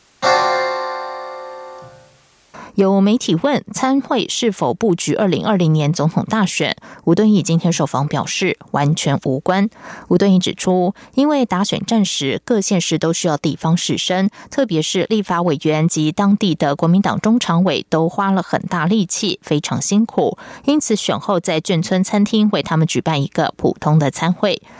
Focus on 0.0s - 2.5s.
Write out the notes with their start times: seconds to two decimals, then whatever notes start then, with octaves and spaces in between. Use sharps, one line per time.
0.23 C4 D4 F4 F#4 C5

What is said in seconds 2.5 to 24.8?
有媒体问参会是否布局二零二零年总统大选，吴敦义今天受访表示完全无关。吴敦义指出，因为打选战时各县市都需要地方士绅，特别是立法委员及当地的国民党中常委都花了很大力气，非常辛苦，因此选后在眷村餐厅为他们举办一个普通的参会。